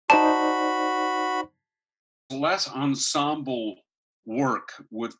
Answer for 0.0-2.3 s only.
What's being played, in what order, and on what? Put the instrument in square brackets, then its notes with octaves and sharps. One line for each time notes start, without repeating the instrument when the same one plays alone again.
[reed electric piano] D#4 C5 D5 [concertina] F#4 B5 [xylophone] A5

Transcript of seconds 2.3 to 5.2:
less ensemble work with